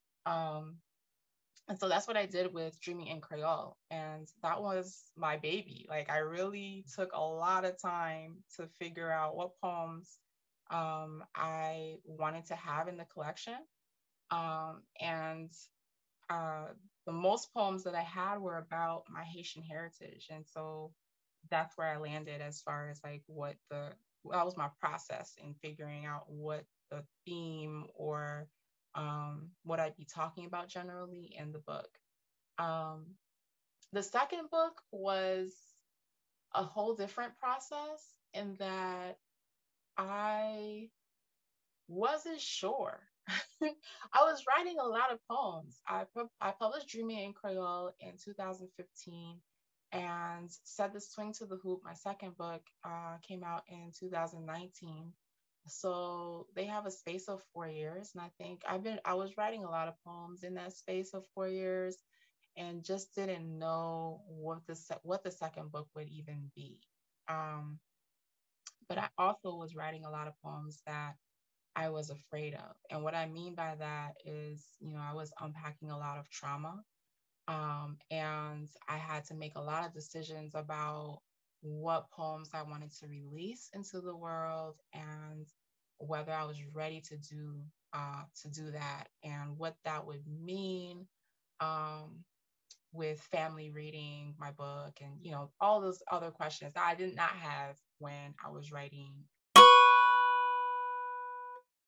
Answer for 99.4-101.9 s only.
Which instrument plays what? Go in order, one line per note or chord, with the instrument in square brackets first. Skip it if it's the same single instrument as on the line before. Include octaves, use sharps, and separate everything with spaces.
[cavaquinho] B4 C#6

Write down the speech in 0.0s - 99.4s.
um, and so that's what I did with Dreaming in Kreyol. And that was my baby. Like I really took a lot of time to figure out what poems um, I wanted to have in the collection. Um, and uh, the most poems that I had were about my Haitian heritage. And so that's where I landed as far as like what the, that was my process in figuring out what the theme or um, what I'd be talking about generally in the book. Um, the second book was a whole different process in that I wasn't sure. I was writing a lot of poems. I, I published Dreaming in Kreyol in 2015 and Said the Swing to the Hoop, my second book, uh, came out in 2019. So they have a space of four years. And I think I've been, I was writing a lot of poems in that space of four years and just didn't know what the, what the second book would even be. Um, but I also was writing a lot of poems that I was afraid of. And what I mean by that is, you know, I was unpacking a lot of trauma. Um, and I had to make a lot of decisions about what poems I wanted to release into the world and whether I was ready to do uh, to do that and what that would mean um, with family reading my book and you know all those other questions that I did not have when I was writing